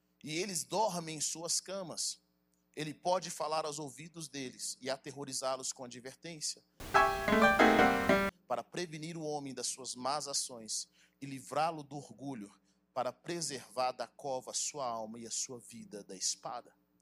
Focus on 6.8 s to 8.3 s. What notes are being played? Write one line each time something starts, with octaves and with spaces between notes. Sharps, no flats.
G4 E5 G#5 C#6
G#3 A3
D5 G5
A3 A#3 C4 D#4 F#4 G#4
G3 A#3 C4 F#5
G3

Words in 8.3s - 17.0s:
para prevenir o homem das suas más ações e livrá-lo do orgulho, para preservar da cova a sua alma e a sua vida da espada.